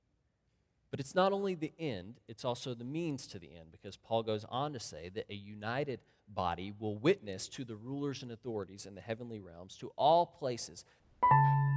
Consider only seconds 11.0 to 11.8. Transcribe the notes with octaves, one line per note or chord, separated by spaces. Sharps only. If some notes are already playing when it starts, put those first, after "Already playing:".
B5
C#3 A5